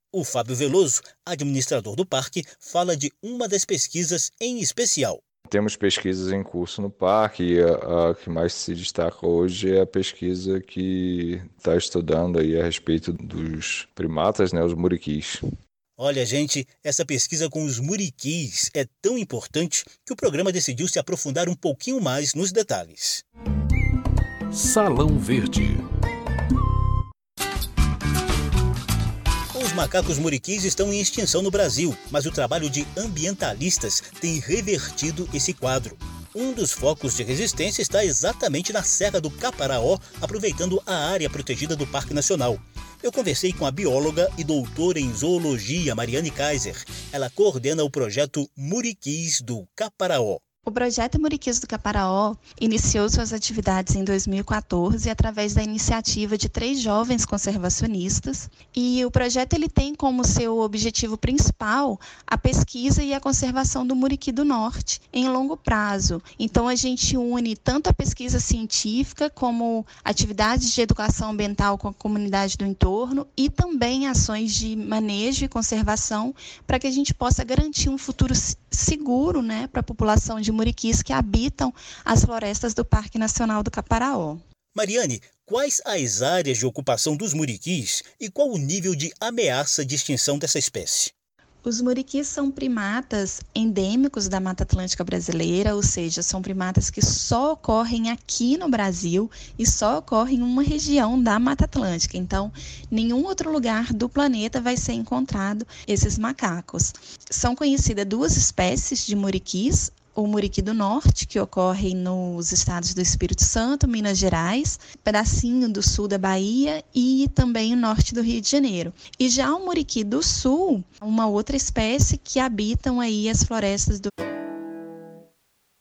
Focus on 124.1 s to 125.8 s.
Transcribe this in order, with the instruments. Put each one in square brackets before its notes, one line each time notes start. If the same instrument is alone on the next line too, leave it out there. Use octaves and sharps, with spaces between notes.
[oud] E3 G#3 D4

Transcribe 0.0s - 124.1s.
O Fábio Veloso, administrador do parque, fala de uma das pesquisas em especial. Temos pesquisas em curso no parque e a, a que mais se destaca hoje é a pesquisa que está estudando aí a respeito dos primatas, né, os muriquis. Olha, gente, essa pesquisa com os muriquis é tão importante que o programa decidiu se aprofundar um pouquinho mais nos detalhes. Salão Verde macacos muriquis estão em extinção no Brasil, mas o trabalho de ambientalistas tem revertido esse quadro. Um dos focos de resistência está exatamente na Serra do Caparaó, aproveitando a área protegida do Parque Nacional. Eu conversei com a bióloga e doutora em zoologia Mariane Kaiser. Ela coordena o projeto Muriquis do Caparaó. O projeto Muriquis do Caparaó iniciou suas atividades em 2014 através da iniciativa de três jovens conservacionistas e o projeto ele tem como seu objetivo principal a pesquisa e a conservação do muriqui do norte em longo prazo. Então a gente une tanto a pesquisa científica como atividades de educação ambiental com a comunidade do entorno e também ações de manejo e conservação para que a gente possa garantir um futuro seguro, né, para a população de muriquis que habitam as florestas do Parque Nacional do Caparaó. Mariane, quais as áreas de ocupação dos muriquis e qual o nível de ameaça de extinção dessa espécie? Os muriquis são primatas endêmicos da Mata Atlântica brasileira, ou seja, são primatas que só ocorrem aqui no Brasil e só ocorrem em uma região da Mata Atlântica. Então, nenhum outro lugar do planeta vai ser encontrado esses macacos. São conhecidas duas espécies de muriquis, o Muriqui do Norte, que ocorre nos estados do Espírito Santo, Minas Gerais, pedacinho do sul da Bahia e também o norte do Rio de Janeiro. E já o Muriqui do Sul, uma outra espécie que habitam aí as florestas do